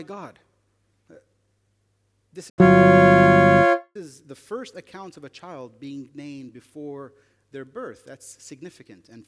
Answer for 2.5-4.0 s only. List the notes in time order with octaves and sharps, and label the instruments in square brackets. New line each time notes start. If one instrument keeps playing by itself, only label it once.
[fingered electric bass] G1 F#3 [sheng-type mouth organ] F4 C#5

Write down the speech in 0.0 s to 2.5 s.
God. This